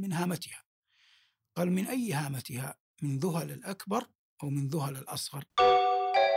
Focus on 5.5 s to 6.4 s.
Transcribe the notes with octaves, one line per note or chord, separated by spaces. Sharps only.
G4 B4 F#5 D6
C#5 E5 G5